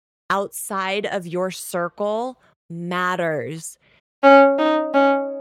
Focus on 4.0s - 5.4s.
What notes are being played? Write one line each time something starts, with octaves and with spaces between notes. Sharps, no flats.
C#4
D#4
C#4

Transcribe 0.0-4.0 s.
outside of your circle matters.